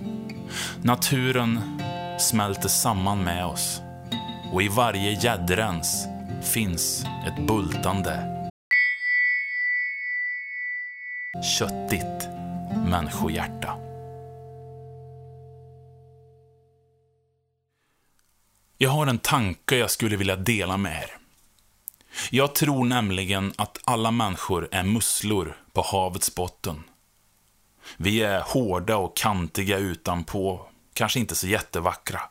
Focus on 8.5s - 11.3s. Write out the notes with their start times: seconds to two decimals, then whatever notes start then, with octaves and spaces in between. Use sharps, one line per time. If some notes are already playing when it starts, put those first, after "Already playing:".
8.71 B6 C#7